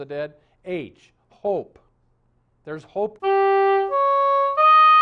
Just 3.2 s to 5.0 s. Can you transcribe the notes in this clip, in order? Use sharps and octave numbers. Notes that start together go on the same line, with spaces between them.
G4
C#5
D#5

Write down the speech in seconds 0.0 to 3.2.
dead? H, hope. There's hope